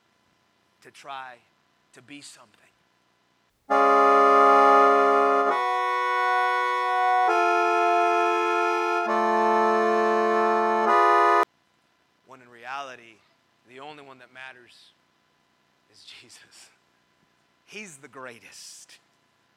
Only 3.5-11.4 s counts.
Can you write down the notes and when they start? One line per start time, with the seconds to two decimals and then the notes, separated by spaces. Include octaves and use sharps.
3.70 G#3 C#4 G#4 D5 F5
5.48 F#4 B4 F#5
7.27 F4 A4 F5 G#5
9.06 A3 F4 A4 D5
10.85 F4 G#4 B4 D5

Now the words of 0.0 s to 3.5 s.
to try to be something.